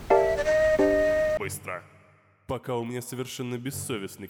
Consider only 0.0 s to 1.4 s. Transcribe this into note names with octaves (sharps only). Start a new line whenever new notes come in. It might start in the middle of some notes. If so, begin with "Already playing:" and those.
G4 A#4 D5 E5 F5 A5
D5
D#5
D4 G4 C5 D#5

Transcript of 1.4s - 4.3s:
быстро. Пока у меня совершенно бессовестный